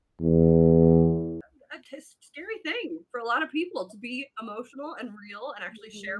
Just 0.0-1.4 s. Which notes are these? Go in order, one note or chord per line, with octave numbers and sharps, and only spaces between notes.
E2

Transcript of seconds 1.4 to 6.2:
a, scary thing for a lot of people to be emotional and real and actually share